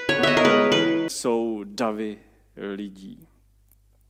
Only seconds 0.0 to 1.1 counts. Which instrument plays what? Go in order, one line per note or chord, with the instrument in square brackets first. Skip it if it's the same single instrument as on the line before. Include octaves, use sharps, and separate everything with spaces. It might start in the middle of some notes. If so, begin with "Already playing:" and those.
Already playing: [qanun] B4
C#5
[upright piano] B3
[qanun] D#5 E5
A#4
[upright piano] G#3 [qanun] B4
[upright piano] E3 [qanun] B4